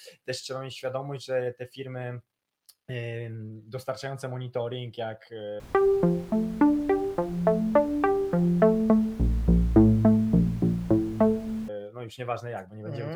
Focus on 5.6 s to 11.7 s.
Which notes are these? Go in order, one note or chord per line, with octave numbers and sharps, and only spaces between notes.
G4
F3
A3
D4
G4
F3
A3
D4
G4
F3
A3
A3
A#1
A#1
A2
A3
A#1
A#1
A2
A3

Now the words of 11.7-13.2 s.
no już nieważne jak, bo nie będziemy Mhm.